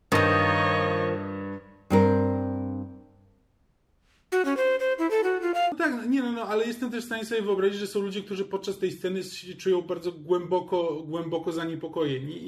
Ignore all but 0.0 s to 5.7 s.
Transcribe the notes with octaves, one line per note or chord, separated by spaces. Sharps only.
G2 D#3 F3 C#5 D#5
G2 C4 A#4
F#4
C#4
C5
C5
E4
A4
F#4
F4
F5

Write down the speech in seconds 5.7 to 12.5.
tak, nie no, no, ale jestem też w stanie sobie wyobrazić, że są ludzie, którzy podczas tej sceny się czują bardzo głęboko, głęboko zaniepokojeni.